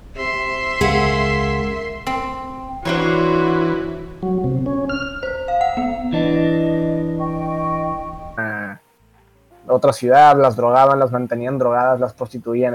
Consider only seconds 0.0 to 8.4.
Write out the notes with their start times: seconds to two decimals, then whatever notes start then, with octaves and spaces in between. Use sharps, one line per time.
0.17 C3 E5 C6
0.81 C#2 G#4 A#4 F5 F#5
2.07 C4
2.85 E3 D4 F#4 C5 C#5
4.23 F#3
4.44 C3
4.66 C#4
4.89 F6
5.23 C5
5.48 F5
5.61 F#5
5.77 B3
6.13 E3 D4 D#5
7.19 D#5 G5 C#6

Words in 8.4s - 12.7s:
a otra ciudad, las drogaban, las mantenían drogadas, las prostituían,